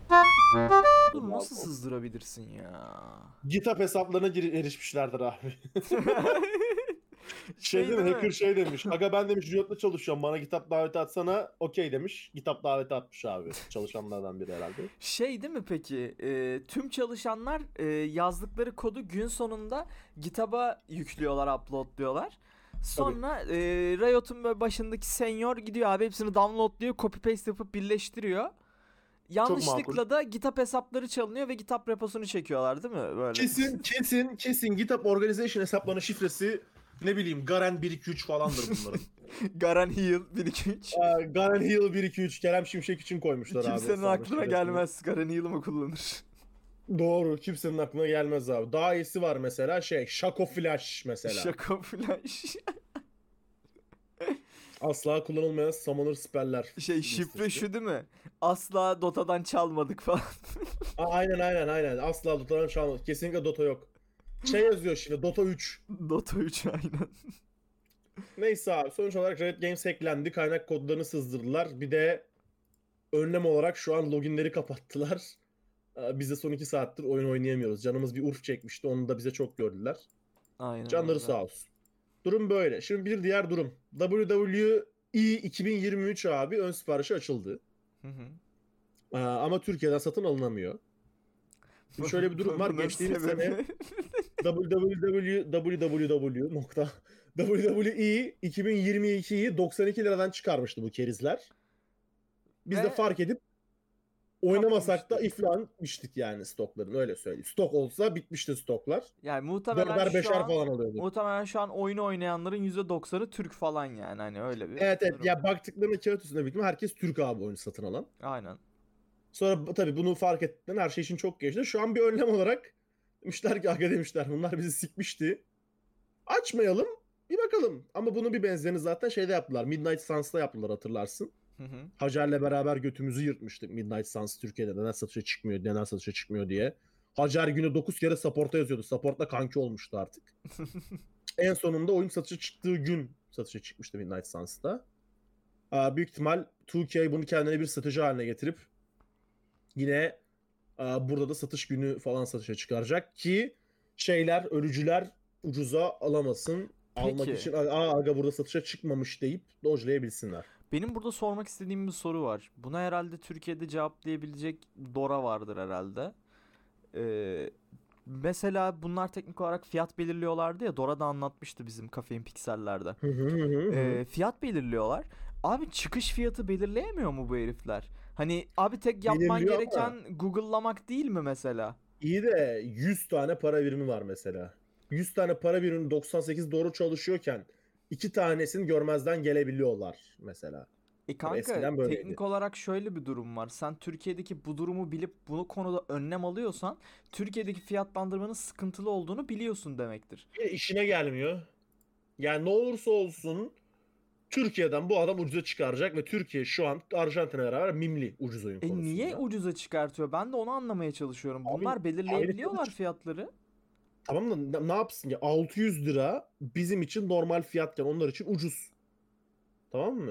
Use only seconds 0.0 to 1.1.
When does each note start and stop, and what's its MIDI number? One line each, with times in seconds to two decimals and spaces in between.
0.11 0.22 65
0.23 0.37 85
0.38 0.52 86
0.53 0.67 46
0.70 0.79 67
0.84 1.07 74